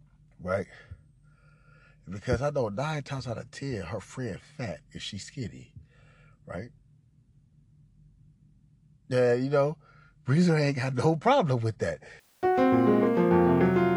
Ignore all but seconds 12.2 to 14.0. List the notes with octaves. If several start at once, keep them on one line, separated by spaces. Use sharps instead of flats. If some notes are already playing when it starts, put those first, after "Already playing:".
F#4
C4
A#2
G#3
A#3
F3
F2
C3
F#3
F4